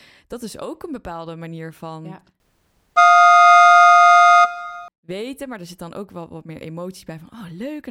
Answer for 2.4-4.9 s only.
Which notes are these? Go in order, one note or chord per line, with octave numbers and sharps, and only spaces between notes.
F5 D#6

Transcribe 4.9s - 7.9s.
weten, maar er zit dan ook wel wat meer emotie bij van, oh leuk, en